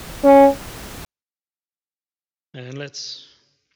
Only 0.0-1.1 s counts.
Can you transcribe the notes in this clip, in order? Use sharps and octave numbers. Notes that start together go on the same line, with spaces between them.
C#4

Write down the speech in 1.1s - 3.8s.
And let's